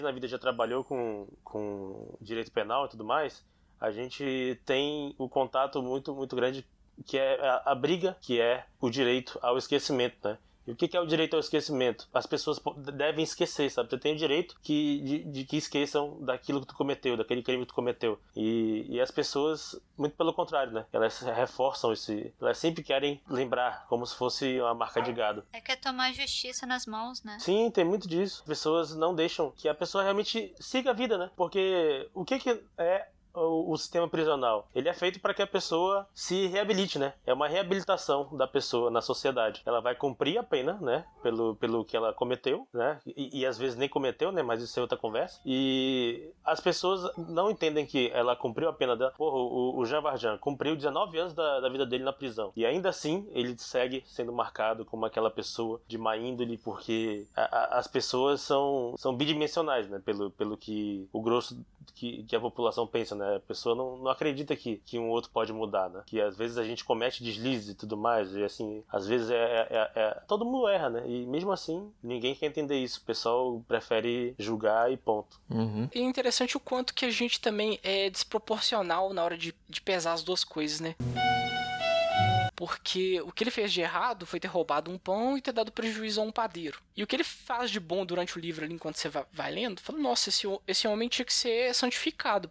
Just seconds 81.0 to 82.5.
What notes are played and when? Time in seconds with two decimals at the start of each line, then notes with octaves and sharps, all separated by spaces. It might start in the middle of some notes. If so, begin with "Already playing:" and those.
Already playing: E2 B2 A#3
81.16 F#5
81.80 E5
82.11 A#1 G#2 F#3 F#5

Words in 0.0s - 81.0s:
na vida já trabalhou com, com direito penal e tudo mais, a gente tem o um contato muito, muito grande que é a, a, briga, que é o direito ao esquecimento, né? E o que é o direito ao esquecimento? As pessoas devem esquecer, sabe? Tu tem o direito que, de, de, que esqueçam daquilo que tu cometeu, daquele crime que tu cometeu. E, e as pessoas, muito pelo contrário, né? Elas reforçam esse. Elas sempre querem lembrar, como se fosse uma marca de gado. É que é tomar a justiça nas mãos, né? Sim, tem muito disso. As pessoas não deixam que a pessoa realmente siga a vida, né? Porque o que, que é o, o, sistema prisional? Ele é feito para que a pessoa se reabilite, né? É uma reabilitação da pessoa na sociedade. Ela vai cumprir a pena, né? Pelo, pelo que ela cometeu, né? E, e às vezes nem cometeu, né? Mas isso é outra conversa. E as pessoas não entendem que ela cumpriu a pena dela. Porra, o, o Jean Valjean cumpriu 19 anos da, da vida dele na prisão. E ainda assim, ele segue sendo marcado como aquela pessoa de má índole, porque a, a, as pessoas são, são bidimensionais, né? Pelo, pelo que o grosso que, que a população pensa, né? A pessoa não, não acredita que, que um outro pode mudar, né? Que às vezes a gente comete deslizes e tudo mais, e assim, às vezes é, é, é, é, Todo mundo erra, né? E mesmo assim, ninguém quer entender isso. O pessoal prefere julgar e ponto. Uhum. E é interessante o quanto que a gente também é desproporcional na hora de, de pesar as duas coisas, né?